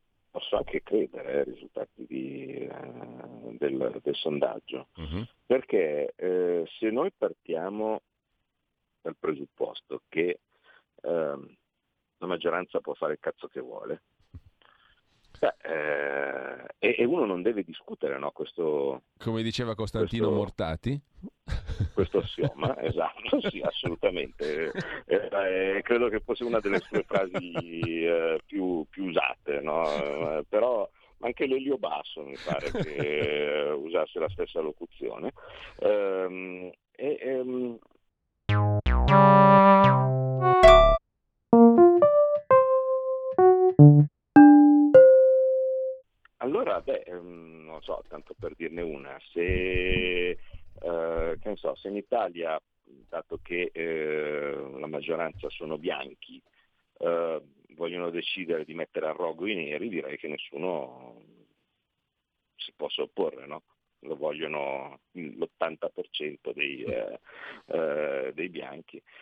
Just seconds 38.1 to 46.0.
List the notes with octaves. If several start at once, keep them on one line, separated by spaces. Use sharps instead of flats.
G#2
B1
C#3 G3
C3
F#4
D1 E5 D6
A#3
F4
D5
C5
F#4
D3
D4
C5